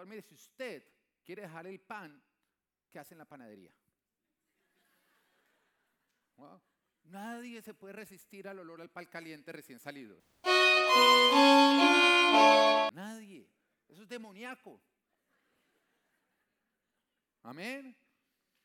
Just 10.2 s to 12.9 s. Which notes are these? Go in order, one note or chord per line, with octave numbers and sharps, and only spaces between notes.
F#4 D#5
B3 C6
C#4 A5
D4 F4
A3 C#5